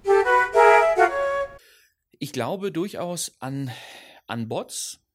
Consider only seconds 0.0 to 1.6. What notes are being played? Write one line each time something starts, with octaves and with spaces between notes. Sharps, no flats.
G4 A4
F#4 B4
G#4 A#4 E5
E5
F4 F#4 A4 F#5
C#5